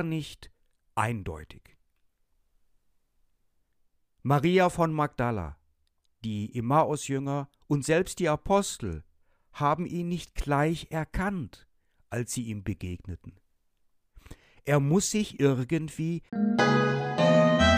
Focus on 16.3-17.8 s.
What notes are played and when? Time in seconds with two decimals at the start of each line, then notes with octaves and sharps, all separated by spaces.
16.33 G#3 A#3
16.59 C#3 G#4 B4
17.00 F#5
17.18 E3 F3 A#3 B3 D#5
17.59 E2 G3 E5 G5